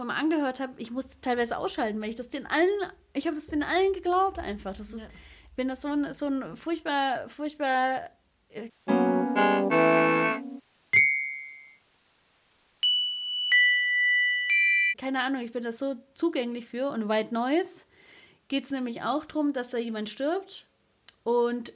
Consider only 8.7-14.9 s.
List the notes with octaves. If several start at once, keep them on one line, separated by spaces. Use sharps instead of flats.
F#3 A#3 B3 C#4
G3 G#3
E3 A3
C7 C#7
F#7
B6
D7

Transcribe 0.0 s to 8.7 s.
immer angehört habe, ich musste teilweise ausschalten, weil ich das den allen, ich habe das den allen geglaubt einfach. Das ist, ja. wenn das so ein, so ein furchtbar, furchtbar, äh,